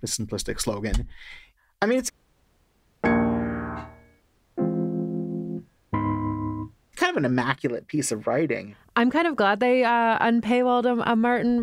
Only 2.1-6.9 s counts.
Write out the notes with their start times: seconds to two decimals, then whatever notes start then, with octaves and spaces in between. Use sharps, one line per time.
3.04 A#1 D#2 G#6 C#7
4.58 E3 G#3 C4 F4
5.93 D2 G#2 B3 D#4 B5 C6